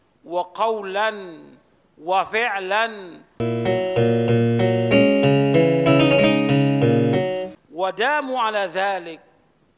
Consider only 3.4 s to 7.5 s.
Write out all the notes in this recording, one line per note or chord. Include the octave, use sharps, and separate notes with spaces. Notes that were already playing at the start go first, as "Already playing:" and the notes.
Already playing: A#2 E4
F#3
A#2
A#2
F#3
G#3 C#4
C#3
E3
C#3 E4
D#4
C#4
G#3 D#4
C#3
A#2
F#3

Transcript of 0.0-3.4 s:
wa qawlan wa fi'lan